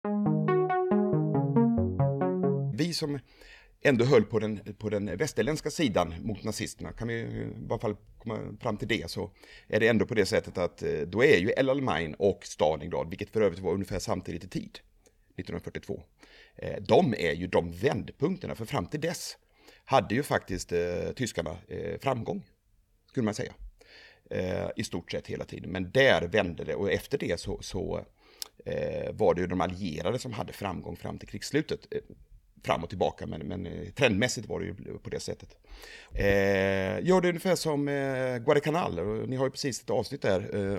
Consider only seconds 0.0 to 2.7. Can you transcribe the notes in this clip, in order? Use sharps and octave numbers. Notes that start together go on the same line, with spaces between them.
G#3
D#3
F#4
F#4
G#3
D#3
C#3
A#3
F#2
C#3
F#3
C#3